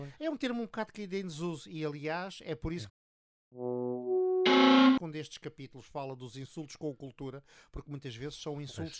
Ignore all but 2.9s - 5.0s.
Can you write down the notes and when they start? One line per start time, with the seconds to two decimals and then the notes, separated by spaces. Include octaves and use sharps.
3.54 B2
4.05 F#4
4.47 C4 C#5